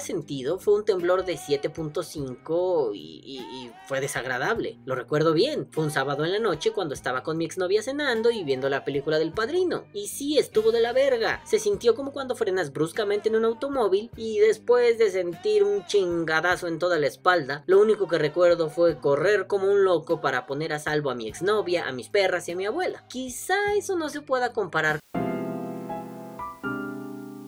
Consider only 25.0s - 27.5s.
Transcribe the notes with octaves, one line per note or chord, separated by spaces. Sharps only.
C3 F3 G#3 B3 E4 F5
E5 G#5
B5 D6
C3 G#3 D4 D6 F6